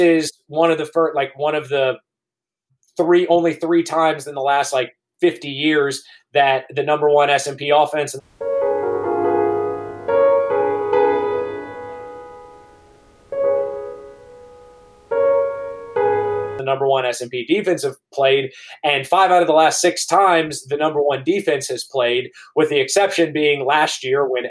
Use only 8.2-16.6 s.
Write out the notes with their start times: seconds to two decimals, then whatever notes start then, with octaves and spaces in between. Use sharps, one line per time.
8.40 A#4 C#5
8.61 G#4 B4
8.82 F#4 A#4
9.03 F4 G#4
9.24 G#4 B4
10.08 A#4 C#5
10.50 G#4 B4
10.93 G#4 B4
13.32 C#5
13.44 G#4 B4
15.11 A#4 C#5
15.96 G#4 B4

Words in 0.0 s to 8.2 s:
is one of the first, like one of the three, only three times in the last like 50 years that the number one S&P offense and